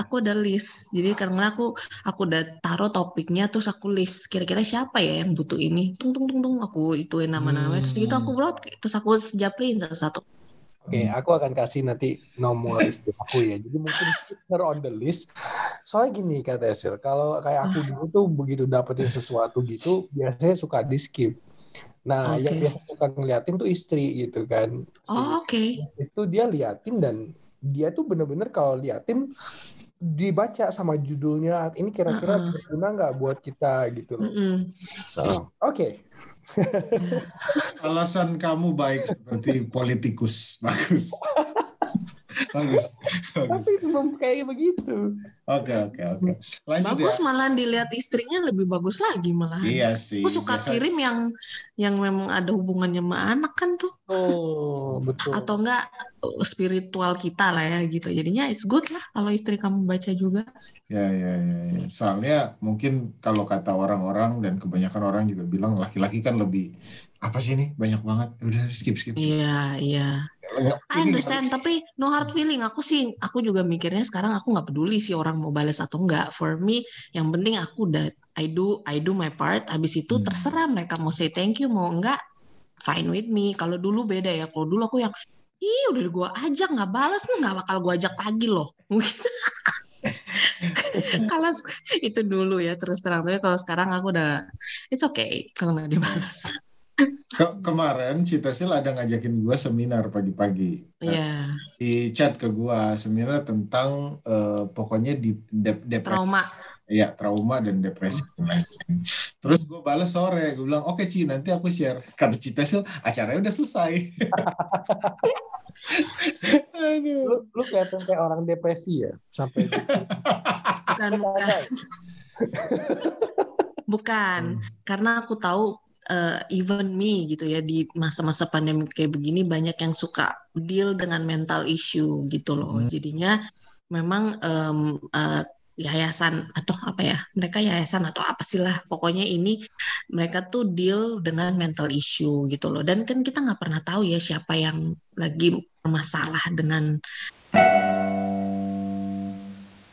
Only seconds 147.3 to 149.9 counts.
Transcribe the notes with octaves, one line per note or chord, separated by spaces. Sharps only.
G2 E5 F#5